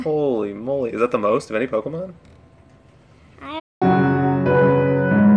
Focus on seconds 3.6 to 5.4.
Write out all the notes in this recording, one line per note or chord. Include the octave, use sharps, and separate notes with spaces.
F#2 C#3 F#3 F#4
F#2 C#3 F#3 B4
G#2 G#3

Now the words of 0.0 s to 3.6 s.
Holy moly! Is that the most of any Pokemon? I